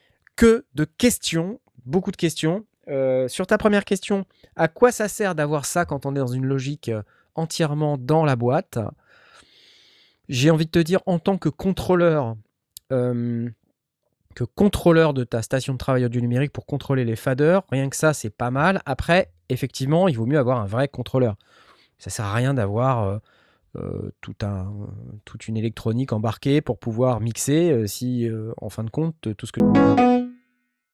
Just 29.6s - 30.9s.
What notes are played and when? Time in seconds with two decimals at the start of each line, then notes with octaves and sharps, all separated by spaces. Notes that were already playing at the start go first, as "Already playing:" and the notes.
Already playing: A1 G#2 E3 G#3 B3
29.75 C#4
29.97 B3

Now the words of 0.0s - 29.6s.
Que de questions, beaucoup de questions. Euh, sur ta première question, à quoi ça sert d'avoir ça quand on est dans une logique euh, entièrement dans la boîte? J'ai envie de te dire, en tant que contrôleur, euh, que contrôleur de ta station de travail audio numérique pour contrôler les faders, rien que ça, c'est pas mal. Après, effectivement, il vaut mieux avoir un vrai contrôleur. Ça sert à rien d'avoir toute une électronique embarquée pour pouvoir mixer si, en fin de compte, tout ce que